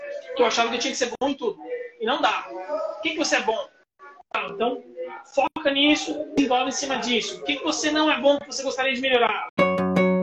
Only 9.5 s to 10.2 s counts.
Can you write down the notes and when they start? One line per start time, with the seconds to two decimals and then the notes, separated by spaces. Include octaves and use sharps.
9.59 F#2 C#5
9.78 F#2
9.96 F#3 C#5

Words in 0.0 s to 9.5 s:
que eu achava que eu tinha que ser bom em tudo. E não dá. O que, que você é bom? Então, foca nisso, desenvolve em cima disso. O que, que você não é bom que você gostaria de melhorar?